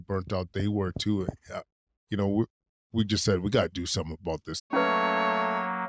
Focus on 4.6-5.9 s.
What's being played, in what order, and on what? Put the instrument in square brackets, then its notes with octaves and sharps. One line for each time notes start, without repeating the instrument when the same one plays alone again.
[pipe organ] F#3 A#3 [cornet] A3 [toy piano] C#4 B4 [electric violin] C#5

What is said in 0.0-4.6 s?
burnt out they were too, uh, you know, we, we just said we got to do something about this.